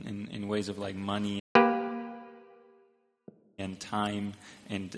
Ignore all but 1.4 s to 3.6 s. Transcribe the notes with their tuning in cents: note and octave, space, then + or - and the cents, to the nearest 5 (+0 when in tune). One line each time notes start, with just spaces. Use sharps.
A#3 +10 G4 +0 B4 +0